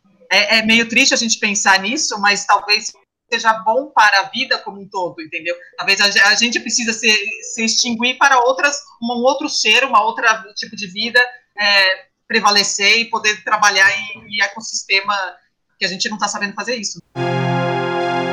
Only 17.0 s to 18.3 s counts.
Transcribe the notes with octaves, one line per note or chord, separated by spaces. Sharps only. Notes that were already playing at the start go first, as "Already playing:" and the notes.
C3 F3 F5 G#5
F5 G#5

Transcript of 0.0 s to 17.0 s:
é, é meio triste a gente pensar nisso, mas talvez seja bom para a vida como um todo, entendeu? Talvez a, a gente precisa se, se extinguir para outras, um outro ser, uma outra tipo de vida é, prevalecer e poder trabalhar em, em ecossistema que a gente não está sabendo fazer isso.